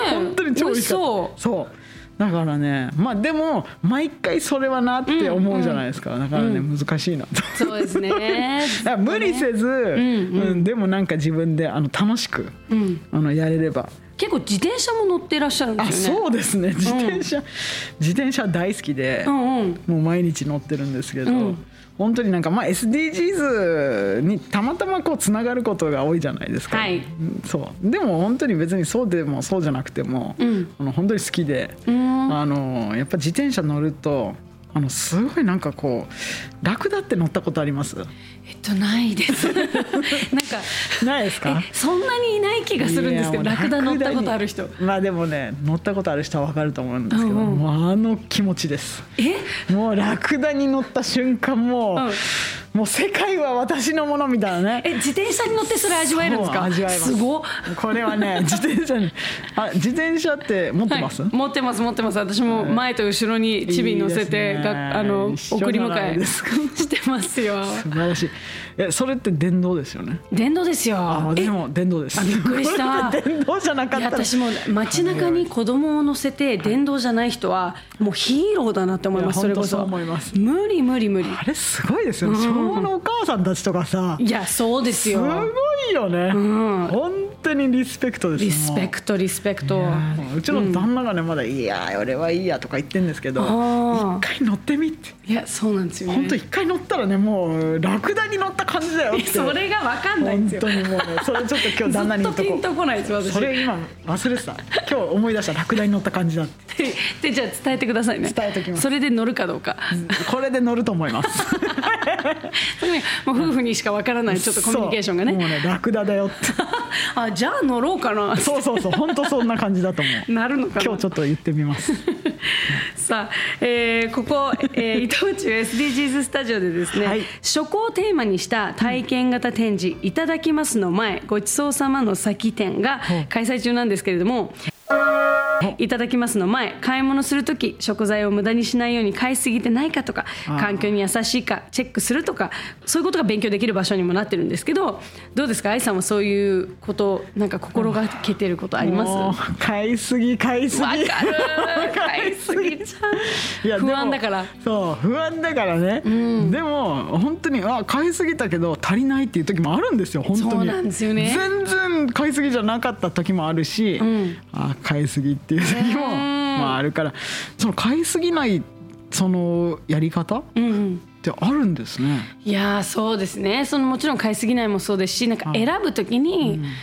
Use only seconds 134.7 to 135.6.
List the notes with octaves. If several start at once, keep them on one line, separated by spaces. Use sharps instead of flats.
C#4 D#5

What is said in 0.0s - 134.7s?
本当に超美味しかった。そう。そうだからねまあでも毎回それはなって思うじゃないですか、だからね、難しいなとそうですね。無理せず、うんでもなんか自分であの楽しく、うん。あのやれれば結構自転車も乗っていらっしゃるんであすよね。そうですね自転車、自転車大好きで、うんうん。もう毎日乗ってるんですけど、うん 本当になんかまあ SDGs にたまたまこうつながることが多いじゃないですか、はい。うんそう。でも本当に別にそうでもそうじゃなくても、うん。あの本当に好きで、うん。あのやっぱ自転車乗るとあのすごいなんかこう楽だって乗ったことあります？えっとないです。なんか。ないですか？えそんなにいない気がするんですけどラクダ乗ったことある人。まあでもね乗ったことある人は分かると思うんですけど、うんうん。もうあの気持ちです。え？もうラクダに乗った瞬間もう、もう世界は私のものみたいなね。え自転車に乗ってそれ味わえるんですか？味わえます。すごっ。これはね 自転車にあ自転車って持ってます、はい。持ってます持ってます。私も前と後ろにチビに乗せていいですね。があの送り迎えですか。してますよ。素晴らしい。えそれって電動ですよね？電動ですよ。あ私も電動です。あびっくりした。電動じゃなかいった。私も街中に子供を乗せて電動じゃない人はもうヒーローだなって思いますそれこそ。無理無理無理。あれすごいですよ。ね、昭和のお母さんたちとかさいやそうですすよごいよね、ん。本当にリスペクトですリスペクトリスペクト。もううちの旦那がねまだ「いや俺はいいや」とか言ってんですけど一回乗ってみって。いやそうなんですよね。本当一回乗ったらねもうラクダに乗った感じだよって。それが分かんないんですよ。本当にもうねそれちょっと今日 旦那にずっとピン言っとことこないです私。うそれ今忘れてた。今日思い出したラクダに乗った感じだって。でじゃあ伝えてくださいね。伝えときます。それで乗るかどうか、これで乗ると思いますもう夫婦にしかわからないちょっとコミュニケーションがね。もうねラクダだよって。あじゃあ乗ろうかな。そうそうそう。本当そんな感じだと思う。なるのかな。今日ちょっと言ってみます さあ、えーここ、えー 伊藤忠 SDGs スタジオでですね、はい。食をテーマにした体験型展示「いただきます」の前ごちそうさまの先展が開催中なんですけれども